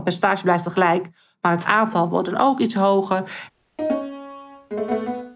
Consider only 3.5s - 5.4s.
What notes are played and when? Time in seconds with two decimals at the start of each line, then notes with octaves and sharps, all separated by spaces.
3.79 D#4
3.90 C#4
4.71 G#3
4.77 A3
4.88 B3
4.91 A3
5.06 B3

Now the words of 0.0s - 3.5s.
percentage blijft gelijk, maar het aantal wordt dan ook iets hoger.